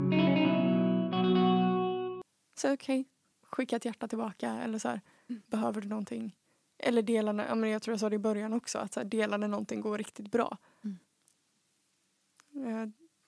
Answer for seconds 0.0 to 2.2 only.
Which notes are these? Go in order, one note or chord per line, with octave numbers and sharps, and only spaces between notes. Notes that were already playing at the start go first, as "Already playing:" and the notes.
Already playing: C#3 F#3
D#4
E4
C#4
D#4
B2 F#3 E4
B2 F#3 F#4
F#4
F#4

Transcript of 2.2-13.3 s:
Så okej, skicka ett hjärta tillbaka eller så här, behöver du någonting? Eller dela, när- ja, men jag tror jag sa det i början också, att så dela när någonting går riktigt bra. Mm. Jag,